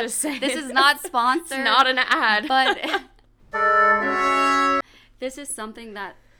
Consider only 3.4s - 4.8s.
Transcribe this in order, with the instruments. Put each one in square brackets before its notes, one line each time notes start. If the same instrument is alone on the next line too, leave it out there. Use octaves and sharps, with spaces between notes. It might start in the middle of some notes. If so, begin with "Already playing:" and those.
[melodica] G#3 A4 D5
[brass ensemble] C#4 F#4 C#5 [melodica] E5